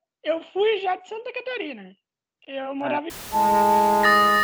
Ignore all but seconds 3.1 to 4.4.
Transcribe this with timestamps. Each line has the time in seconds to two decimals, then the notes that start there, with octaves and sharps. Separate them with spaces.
3.33 A2 G#3 A5
4.03 D#6 A6 A#6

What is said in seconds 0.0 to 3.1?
eu fui já de Santa Catarina. Eu morava ah.